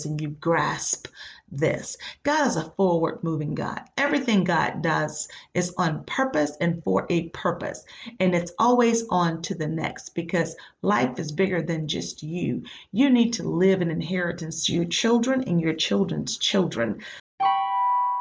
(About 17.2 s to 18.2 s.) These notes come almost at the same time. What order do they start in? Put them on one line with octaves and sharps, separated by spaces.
G5 C#6 B5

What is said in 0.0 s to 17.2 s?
and you grasp this. God is a forward moving God. Everything God does is on purpose and for a purpose. And it's always on to the next because life is bigger than just you. You need to live an inheritance to your children and your children's children